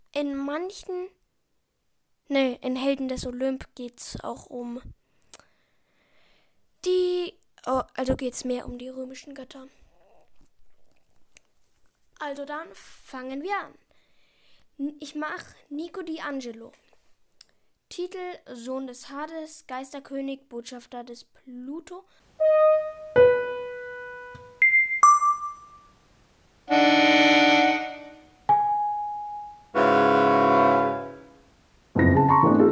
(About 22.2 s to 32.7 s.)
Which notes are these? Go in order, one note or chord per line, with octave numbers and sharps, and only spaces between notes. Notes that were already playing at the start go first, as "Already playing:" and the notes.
D#5
B4
C7
D6
D4 D#4 F#5
G#5
G#2 C#3 E4 F#4 B4 F5
F#1 F2 B3 E4 A#6
C#3 A5
A5 A#5 C6 C#6
E3 A3 B3 C4 D4
D#4 F4 A4